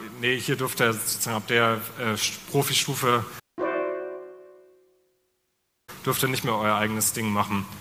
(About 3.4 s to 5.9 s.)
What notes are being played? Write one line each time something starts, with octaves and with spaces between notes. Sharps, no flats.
E4 F#4 C5 D5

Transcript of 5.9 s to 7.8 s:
dürft ihr nicht mehr euer eigenes Ding machen.